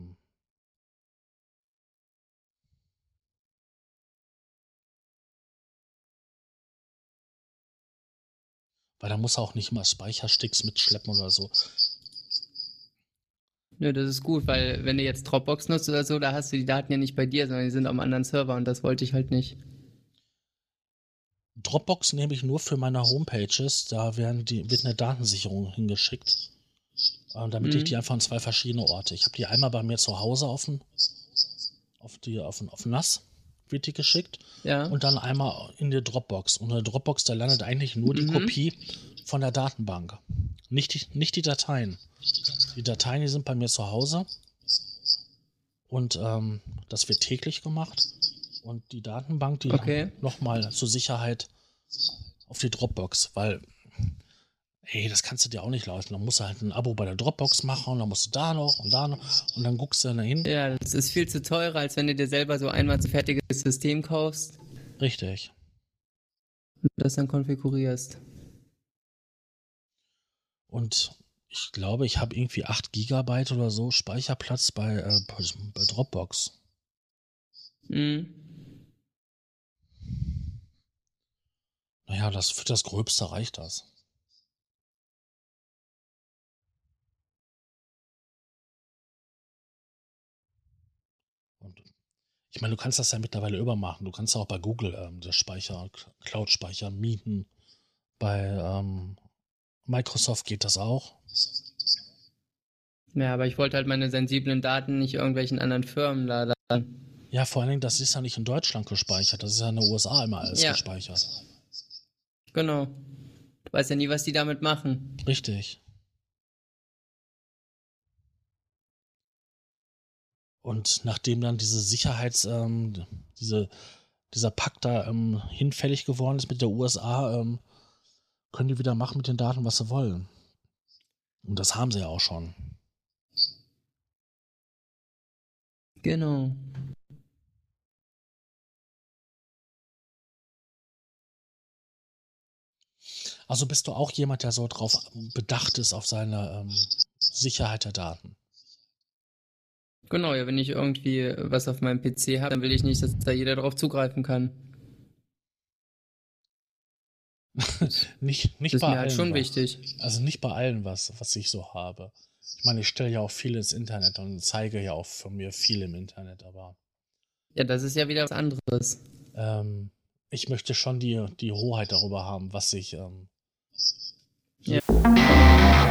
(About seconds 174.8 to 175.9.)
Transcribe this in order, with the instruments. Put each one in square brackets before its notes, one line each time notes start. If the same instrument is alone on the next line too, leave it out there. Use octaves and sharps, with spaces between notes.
[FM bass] A1
A#3
[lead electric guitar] C3 F#3
[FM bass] D2
[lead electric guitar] C#2 G2
C#2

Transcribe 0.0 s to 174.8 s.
ähm. Weil da muss er auch nicht immer Speichersticks mitschleppen oder so. Nö, das ist gut, weil wenn du jetzt Dropbox nutzt oder so, da hast du die Daten ja nicht bei dir, sondern die sind am anderen Server und das wollte ich halt nicht. Dropbox nehme ich nur für meine Homepages. Da werden die, wird eine Datensicherung hingeschickt. Ähm, damit Mhm. ich die einfach an zwei verschiedene Orte. Ich habe die einmal bei mir zu Hause auf dem, auf die, auf, den- auf NAS wird die geschickt Ja. und dann einmal in die Dropbox. Und in der Dropbox, da landet eigentlich nur die Mhm. Kopie von der Datenbank. Nicht die, nicht die Dateien. Die Dateien, die sind bei mir zu Hause. Und ähm, das wird täglich gemacht. Und die Datenbank, die Okay. nochmal zur Sicherheit auf die Dropbox, weil, ey, das kannst du dir auch nicht leisten. Dann musst du halt ein Abo bei der Dropbox machen und dann musst du da noch und da noch und dann guckst du da hin. Ja, das ist viel zu teurer, als wenn du dir selber so einmal ein fertiges System kaufst Richtig. und das dann konfigurierst. Und ich glaube, ich habe irgendwie 8 Gigabyte oder so Speicherplatz bei, äh, bei, Dropbox. Hm. Naja, das für das Gröbste reicht das. Und ich meine, du kannst das ja mittlerweile übermachen. Du kannst auch bei Google ähm, das Speicher, Cloud-Speicher mieten. Bei ähm, Microsoft geht das auch. Ja, aber ich wollte halt meine sensiblen Daten nicht irgendwelchen anderen Firmen laden. Ja, vor allen Dingen, das ist ja nicht in Deutschland gespeichert, das ist ja in den USA immer alles ja. gespeichert. Genau. Du weißt ja nie, was die damit machen. Richtig. Und nachdem dann diese Sicherheits, ähm, diese, dieser Pakt da ähm, hinfällig geworden ist mit der USA, ähm, können die wieder machen mit den Daten, was sie wollen. Und das haben sie ja auch schon. Genau. Also bist du auch jemand, der so drauf bedacht ist auf seine ähm, Sicherheit der Daten? Genau, ja, wenn ich irgendwie was auf meinem PC habe, dann will ich nicht, dass da jeder drauf zugreifen kann. nicht nicht das bei ist mir halt allen schon was. wichtig. Also nicht bei allen was, was ich so habe. Ich meine, ich stelle ja auch viel ins Internet und zeige ja auch von mir viel im Internet, aber. Ja, das ist ja wieder was anderes. Ähm, ich möchte schon die, die Hoheit darüber haben, was ich ähm, Ja.